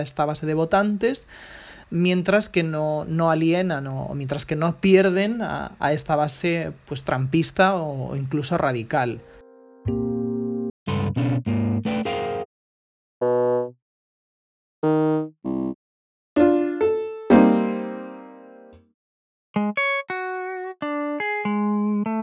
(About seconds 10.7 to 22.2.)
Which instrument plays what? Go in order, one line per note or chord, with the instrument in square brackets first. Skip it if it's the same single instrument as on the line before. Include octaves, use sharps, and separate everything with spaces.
[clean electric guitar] C#2 G2 A4 B4 C6
B2 C#4 D4
G#2 A#3
A3 B4 D5 G5
G#4 A#4 C5 F5 G5
[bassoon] B2
[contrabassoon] D#3
C2
[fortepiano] D4 F4
A4
G3 A#3 C4 D#4
[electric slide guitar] G#3
C#5
F#4
D4
G#4
G#3
A3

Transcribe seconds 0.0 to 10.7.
esta base de votantes, mientras que no, no alienan o mientras que no pierden a, a esta base pues trampista o incluso radical.